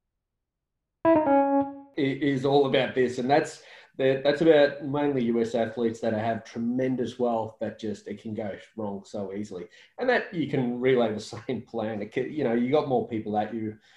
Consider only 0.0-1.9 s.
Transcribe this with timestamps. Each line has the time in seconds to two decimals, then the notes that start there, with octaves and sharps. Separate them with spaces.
1.05 E4
1.16 D#4
1.26 C#4